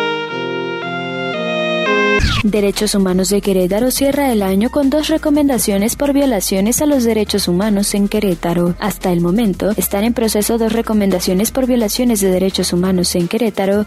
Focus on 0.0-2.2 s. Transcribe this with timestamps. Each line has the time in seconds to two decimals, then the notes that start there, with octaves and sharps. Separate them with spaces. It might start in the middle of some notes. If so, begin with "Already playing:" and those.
Already playing: D#3 G#3 A#4
0.31 C3 F3 A#4
0.82 C3 F3 F5
1.34 F3 A#3 D#5
1.86 G#3 C4 C5